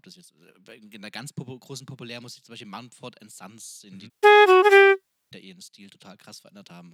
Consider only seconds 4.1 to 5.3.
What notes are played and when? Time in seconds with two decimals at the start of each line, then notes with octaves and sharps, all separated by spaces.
4.23 G#4
4.47 F#4
4.64 G#4
4.70 G4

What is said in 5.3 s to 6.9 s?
da ihren Stil total krass verändert haben.